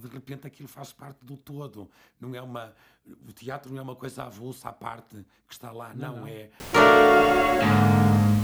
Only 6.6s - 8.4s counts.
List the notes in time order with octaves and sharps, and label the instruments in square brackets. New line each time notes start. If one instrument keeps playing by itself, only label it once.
[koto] A3 D4 A#4 [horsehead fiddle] F#4 F5 [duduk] C#5
[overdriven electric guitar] G#2 [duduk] D3 [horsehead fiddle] A#3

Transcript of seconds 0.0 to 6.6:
De repente aquilo faz parte do todo. Não é uma, o teatro não é uma coisa avulsa à parte que está lá, não, não, É,